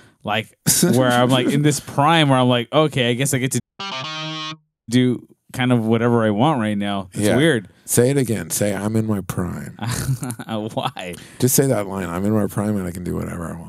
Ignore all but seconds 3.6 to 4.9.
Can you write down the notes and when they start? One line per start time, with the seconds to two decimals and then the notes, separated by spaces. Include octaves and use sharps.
3.80 G3
3.92 C3
4.04 D#3